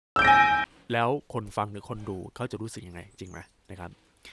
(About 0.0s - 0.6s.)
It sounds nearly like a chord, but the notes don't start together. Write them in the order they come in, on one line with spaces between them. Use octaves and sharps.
E6 G6 D7 A#6 G#5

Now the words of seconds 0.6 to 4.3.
แล้วคนฟังหรือคนดูเขาจะรู้สึกยังไง จริงไหมนะครับ